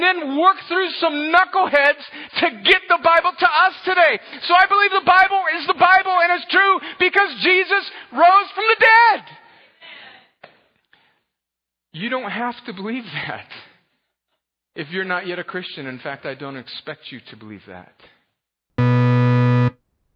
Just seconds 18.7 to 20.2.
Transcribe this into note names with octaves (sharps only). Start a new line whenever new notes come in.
B2